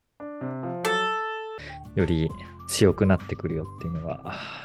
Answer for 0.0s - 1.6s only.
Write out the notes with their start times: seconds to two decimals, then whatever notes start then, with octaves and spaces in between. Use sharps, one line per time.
0.20 D4
0.41 C3
0.63 F3
0.83 F#3 A4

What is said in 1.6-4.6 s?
より強くなってくるよっていうのが